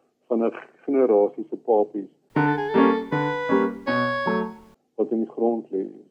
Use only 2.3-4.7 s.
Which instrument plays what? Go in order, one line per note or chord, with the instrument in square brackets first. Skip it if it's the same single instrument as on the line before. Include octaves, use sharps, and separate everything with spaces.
[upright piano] D3 [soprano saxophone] A#4
[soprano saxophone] A4
G#4
A4
[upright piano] G3 A#3 C#4
[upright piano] D3 [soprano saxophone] B4
[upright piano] G3 A#3 C#4
[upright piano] B2 [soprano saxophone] C#5
[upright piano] F#3 A3